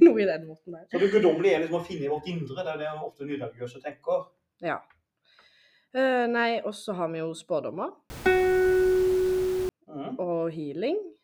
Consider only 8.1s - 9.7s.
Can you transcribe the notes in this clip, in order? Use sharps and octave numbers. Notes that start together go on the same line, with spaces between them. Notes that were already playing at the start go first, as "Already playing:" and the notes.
F#4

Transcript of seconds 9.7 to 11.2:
Mm. og healing